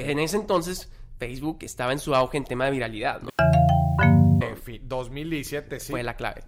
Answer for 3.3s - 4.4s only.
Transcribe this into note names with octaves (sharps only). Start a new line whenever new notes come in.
E2 C#3 E3 E5
F5
G5
G2 D3 F3 A#3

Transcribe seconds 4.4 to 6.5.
De fi- 2017, sí. Fue la clave.